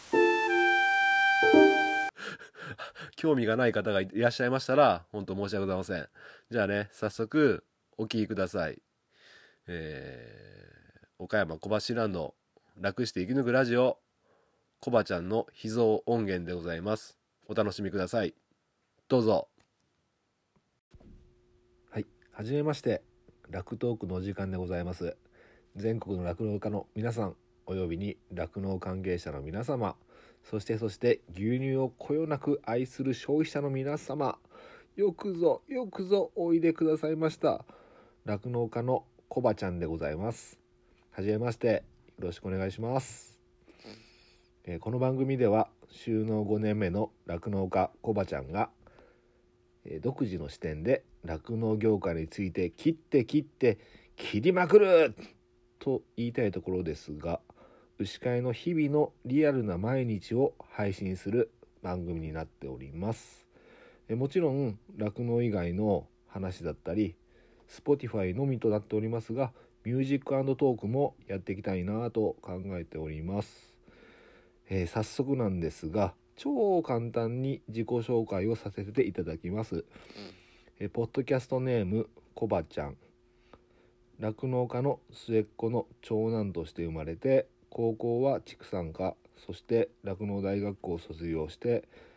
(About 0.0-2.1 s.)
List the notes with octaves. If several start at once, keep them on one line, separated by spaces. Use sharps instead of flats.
F4 A4 A5
G5
A4
D#4 G4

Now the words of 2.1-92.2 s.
興味がない方がいらっしゃいましたら本当申し訳ございません。じゃあね早速お聞きください。えー岡山小橋ランド楽して生き抜くラジオ。コバちゃんの秘蔵音源でございます。お楽しみください。どうぞ。はい。はじめまして。楽トークのお時間でございます。全国の酪農家の皆さんおよびに酪農関係者の皆様そしてそして牛乳をこよなく愛する消費者の皆様よくぞよくぞおいでくださいました。酪農家のコバちゃんでございます。はじめまして。よろしくお願いします、えこの番組では就農5年目の酪農家コバちゃんが、え独自の視点で酪農業界について切って切って切りまくると言いたいところですが牛飼いの日々のリアルな毎日を配信する番組になっております。えもちろん酪農以外の話だったり Spotify のみとなっておりますが ミュージックトークもやっていきたいなと考えております、えー早速なんですが超簡単に自己紹介をさせていただきます、えーポッドキャストネームコバちゃん。酪農家の末っ子の長男として生まれて高校は畜産科そして酪農大学校を卒業して、